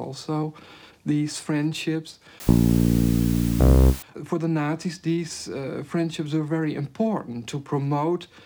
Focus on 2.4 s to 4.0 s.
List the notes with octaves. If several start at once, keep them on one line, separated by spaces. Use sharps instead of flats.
A#1
C2